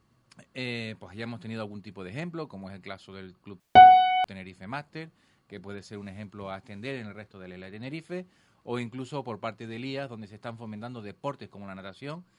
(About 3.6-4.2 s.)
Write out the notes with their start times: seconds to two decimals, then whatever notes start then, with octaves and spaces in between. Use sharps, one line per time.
3.75 F#5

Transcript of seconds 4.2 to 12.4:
Tenerife Master, que puede ser un ejemplo a extender en el resto de la Tenerife, o incluso por parte de IAS, donde se están fomentando deportes como la natación.